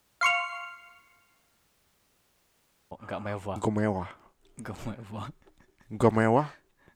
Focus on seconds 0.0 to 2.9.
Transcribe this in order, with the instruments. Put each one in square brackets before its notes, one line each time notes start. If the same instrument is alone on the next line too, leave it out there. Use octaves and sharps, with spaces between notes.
[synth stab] F5 C6 C#6 F6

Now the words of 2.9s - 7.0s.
nggak mewah. Enggak mewah. Nggak mewah. Enggak mewah